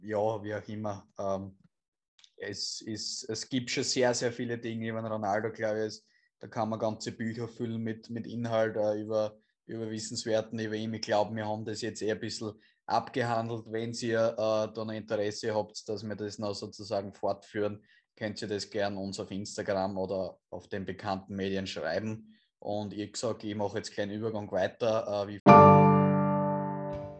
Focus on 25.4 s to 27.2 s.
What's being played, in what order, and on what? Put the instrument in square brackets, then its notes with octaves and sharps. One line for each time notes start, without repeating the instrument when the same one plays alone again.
[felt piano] G2 D3 F5 A5 D6